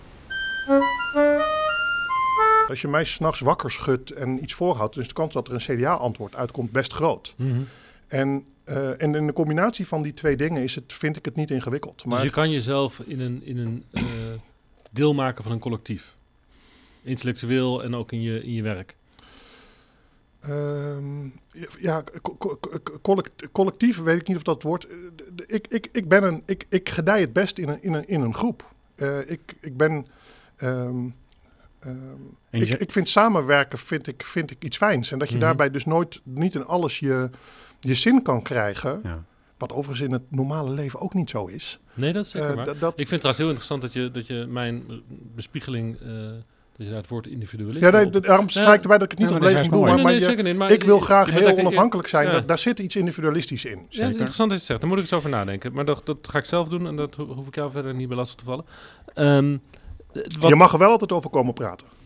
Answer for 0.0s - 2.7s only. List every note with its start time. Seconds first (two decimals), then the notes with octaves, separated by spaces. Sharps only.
0.31 G6
0.69 C#4
0.81 B5
0.99 F6
1.15 D4
1.38 D#5
1.69 F6
2.09 C6
2.38 A4